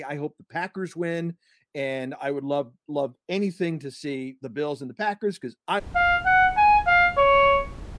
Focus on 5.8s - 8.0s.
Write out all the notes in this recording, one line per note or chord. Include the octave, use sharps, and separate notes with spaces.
F5
F#5
G#5
F5
C#5